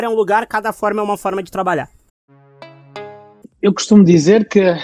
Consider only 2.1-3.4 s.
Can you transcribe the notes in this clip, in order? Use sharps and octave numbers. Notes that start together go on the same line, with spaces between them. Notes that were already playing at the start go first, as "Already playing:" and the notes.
C#3
E4
G#2 G#3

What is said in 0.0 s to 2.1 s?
é um lugar, cada forma é uma forma de trabalhar.